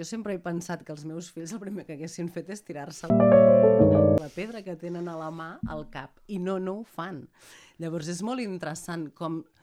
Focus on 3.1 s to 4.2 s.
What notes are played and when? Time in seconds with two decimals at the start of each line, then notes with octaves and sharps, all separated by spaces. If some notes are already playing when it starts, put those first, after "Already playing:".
Already playing: A#2 G3 E5
3.20 D5
3.32 C#5
3.48 C5
3.63 A4
3.79 G2 D#3 G#3 C#5
3.95 D5